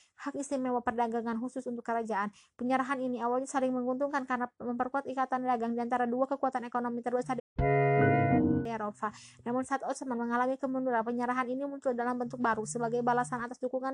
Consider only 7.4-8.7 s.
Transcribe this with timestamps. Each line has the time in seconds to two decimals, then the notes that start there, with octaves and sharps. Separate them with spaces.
7.59 C#3 G#4 B4 D#5 F5
7.97 G#1 A2 F#6
8.30 F#1 E2 D#4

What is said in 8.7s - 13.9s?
di Eropa. Namun saat Ottoman mengalami kemunduran, penyerahan ini muncul dalam bentuk baru sebagai balasan atas dukungan